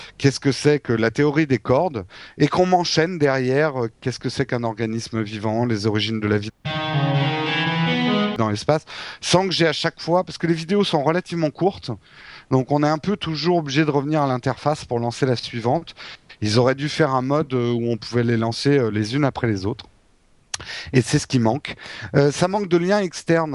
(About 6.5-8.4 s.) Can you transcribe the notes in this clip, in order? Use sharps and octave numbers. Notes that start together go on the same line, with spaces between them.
D#3
C#3
C#3
D#3
E3
E3
B3
G#3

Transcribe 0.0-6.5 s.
qu'est-ce que c'est que la théorie des cordes et qu'on m'enchaîne derrière qu'est-ce que c'est qu'un organisme vivant, les origines de la vie